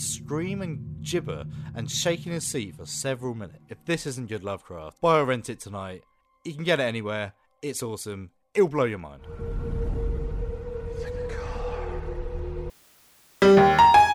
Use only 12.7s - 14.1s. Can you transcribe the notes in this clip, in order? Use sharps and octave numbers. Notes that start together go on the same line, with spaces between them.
G3
D#2
A#5
G#5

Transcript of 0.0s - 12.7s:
scream and gibber and shake in his seat for several minutes. If this isn't good Lovecraft, buy or rent it tonight. You can get it anywhere. It's awesome. It'll blow your mind.